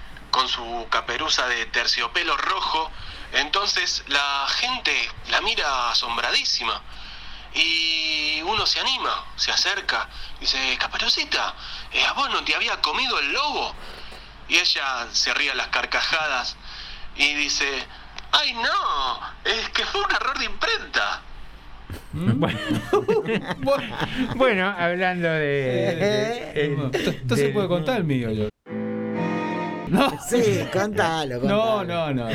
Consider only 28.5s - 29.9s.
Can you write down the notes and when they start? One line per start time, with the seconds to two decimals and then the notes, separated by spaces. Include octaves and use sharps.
28.67 A2 C3 E3
29.13 D3 F3 D#4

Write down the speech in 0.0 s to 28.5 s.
con su caperuza de terciopelo rojo. Entonces la gente la mira asombradísima. Y uno se anima, se acerca, dice, Caperucita, eh, ¿a vos no te había comido el lobo? Y ella se ríe a las carcajadas y dice, ¡ay no! Es que fue un error de imprenta. Bueno, hablando de. de- Entonces del- puede contar el mío yo.